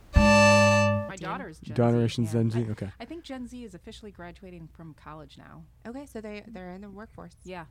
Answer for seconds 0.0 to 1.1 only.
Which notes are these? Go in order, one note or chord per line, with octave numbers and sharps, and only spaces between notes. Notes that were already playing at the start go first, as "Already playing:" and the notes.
G#2 D5 A5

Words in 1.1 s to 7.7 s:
My daughter's Gen Generation Z. yeah. Gen Z? I- Okay. I think Gen Z is officially graduating from college now. Okay, so they they're in the workforce. Yeah.